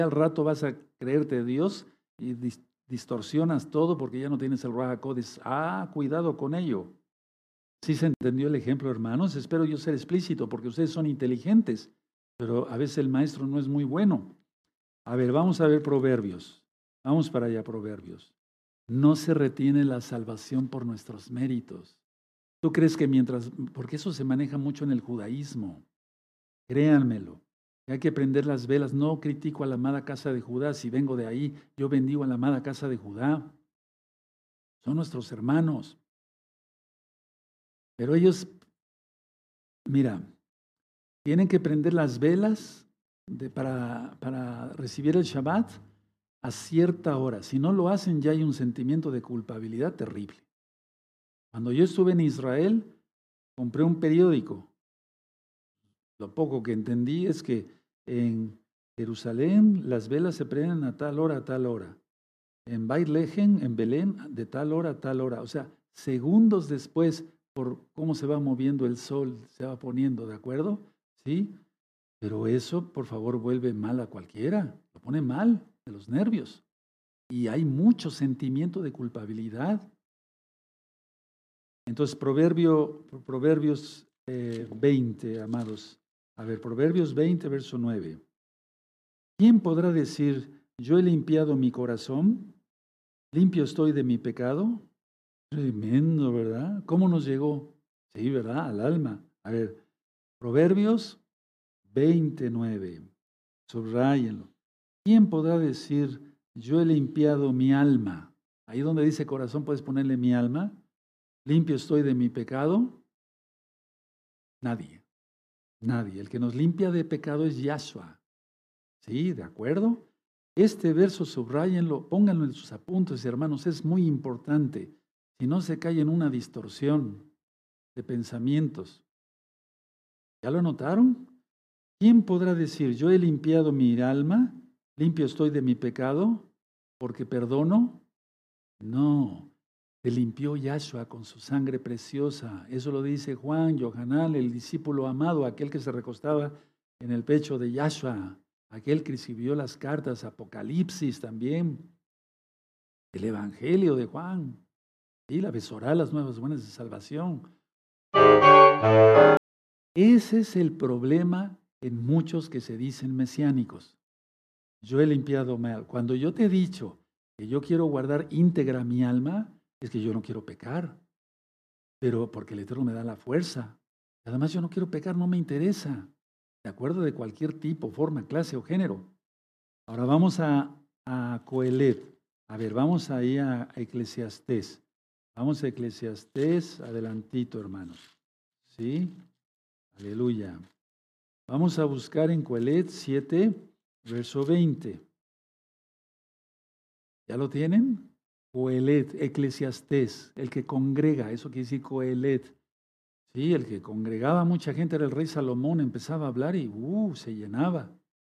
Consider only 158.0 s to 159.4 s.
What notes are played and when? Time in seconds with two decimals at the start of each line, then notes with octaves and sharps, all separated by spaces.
158.15 D#2 G#2 C3 G#3 G4 D5
158.41 D3 G4 C#5
158.82 A2
159.15 D#3 G3 B3 C#4 D4 G#4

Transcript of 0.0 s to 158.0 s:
Al rato vas a creerte Dios y distorsionas todo porque ya no tienes el Raja Ah, cuidado con ello. ¿Sí se entendió el ejemplo, hermanos? Espero yo ser explícito porque ustedes son inteligentes, pero a veces el maestro no es muy bueno. A ver, vamos a ver proverbios. Vamos para allá, Proverbios. No se retiene la salvación por nuestros méritos. ¿Tú crees que mientras, porque eso se maneja mucho en el judaísmo, créanmelo, hay que prender las velas. No critico a la amada casa de Judá, si vengo de ahí, yo bendigo a la amada casa de Judá. Son nuestros hermanos. Pero ellos, mira, tienen que prender las velas para, para recibir el Shabbat a cierta hora. Si no lo hacen, ya hay un sentimiento de culpabilidad terrible. Cuando yo estuve en Israel, compré un periódico. Lo poco que entendí es que en Jerusalén las velas se prenden a tal hora, a tal hora. En Baitlehen, en Belén, de tal hora a tal hora. O sea, segundos después, por cómo se va moviendo el sol, se va poniendo, ¿de acuerdo? ¿Sí? Pero eso, por favor, vuelve mal a cualquiera. Lo pone mal de los nervios. Y hay mucho sentimiento de culpabilidad. Entonces, Proverbio, Proverbios 20, eh, amados. A ver, Proverbios 20, verso 9. ¿Quién podrá decir, yo he limpiado mi corazón? ¿Limpio estoy de mi pecado? Tremendo, ¿verdad? ¿Cómo nos llegó? Sí, ¿verdad? Al alma. A ver, Proverbios 29. Subrayenlo. ¿Quién podrá decir, yo he limpiado mi alma? Ahí donde dice corazón puedes ponerle mi alma. ¿Limpio estoy de mi pecado? Nadie. Nadie. El que nos limpia de pecado es Yahshua. ¿Sí? ¿De acuerdo? Este verso subrayenlo, pónganlo en sus apuntes, hermanos, es muy importante. Si no se cae en una distorsión de pensamientos. ¿Ya lo notaron? ¿Quién podrá decir, yo he limpiado mi alma? ¿Limpio estoy de mi pecado porque perdono? No, te limpió Yahshua con su sangre preciosa. Eso lo dice Juan, Johanal, el discípulo amado, aquel que se recostaba en el pecho de Yahshua, aquel que escribió las cartas, Apocalipsis también, el Evangelio de Juan, y la besorá, las nuevas buenas de salvación.